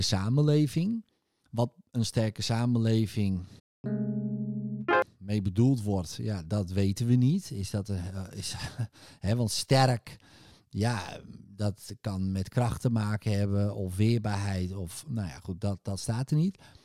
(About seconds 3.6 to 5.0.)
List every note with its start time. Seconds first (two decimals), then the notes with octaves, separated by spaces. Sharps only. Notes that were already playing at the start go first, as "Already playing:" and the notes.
3.84 C3 G#3 A3
4.88 F4 G#4 C5